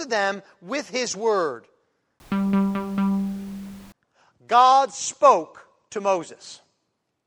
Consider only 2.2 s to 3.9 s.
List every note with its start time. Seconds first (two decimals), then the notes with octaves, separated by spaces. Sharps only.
2.32 G3
2.53 G3
2.75 G3
2.98 G3